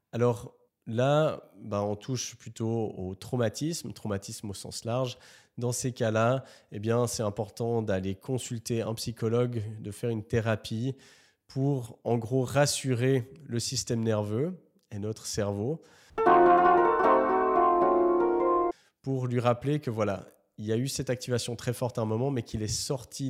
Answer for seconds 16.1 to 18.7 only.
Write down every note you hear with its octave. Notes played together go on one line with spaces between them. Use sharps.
A4
F3 C4 D#4 F#4
F4
F4
F#4
A#4
A4
A3 C4 D#4 F#4 A4
F#4
F4
A3 C#4 F4 F#4
A#4
C5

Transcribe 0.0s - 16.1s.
Alors là, ben, on touche plutôt au traumatisme, traumatisme au sens large. Dans ces cas-là, eh bien, c'est important d'aller consulter un psychologue, de faire une thérapie pour, en gros, rassurer le système nerveux et notre cerveau